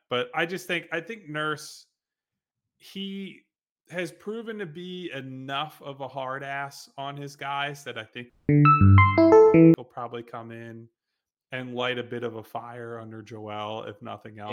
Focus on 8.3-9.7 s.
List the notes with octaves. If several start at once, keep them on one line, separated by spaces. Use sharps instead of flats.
D3
E6
G2
C6
E4
A4
E3